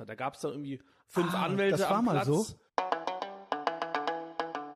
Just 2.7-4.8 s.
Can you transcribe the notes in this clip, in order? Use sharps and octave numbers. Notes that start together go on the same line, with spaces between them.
F#3
E3
F#3
G3
D3
E3
E3
D3
E3
E3
D3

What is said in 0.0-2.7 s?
hat. Da gab es dann irgendwie fünf ah, Anwälte das war am mal Platz so?